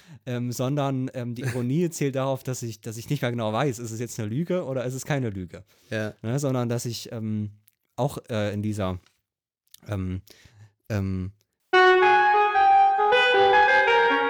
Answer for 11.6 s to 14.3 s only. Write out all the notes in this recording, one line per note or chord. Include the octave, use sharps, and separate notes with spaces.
F#4
G#5
G#4
G5
G#4
B4
G4
G#5
C5
A#4
C#4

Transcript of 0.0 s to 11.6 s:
ähm, sondern ähm, die Ironie zählt darauf, dass ich, dass ich nicht mehr genau weiß, ist es jetzt eine Lüge oder ist es keine Lüge Ja. ne, sondern dass ich ähm, auch äh, in dieser ähm, ähm,